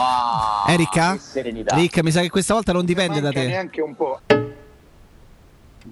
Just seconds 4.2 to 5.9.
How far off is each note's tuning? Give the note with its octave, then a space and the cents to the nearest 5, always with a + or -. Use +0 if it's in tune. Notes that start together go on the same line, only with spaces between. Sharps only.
D4 +5 G#4 +45